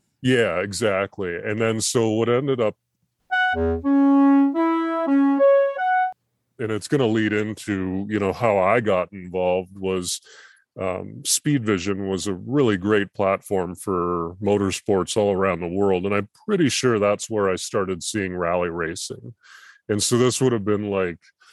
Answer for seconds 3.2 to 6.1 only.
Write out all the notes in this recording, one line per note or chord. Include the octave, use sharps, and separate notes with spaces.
F#5
E2
C#4
E4
C#4
C#5
F#5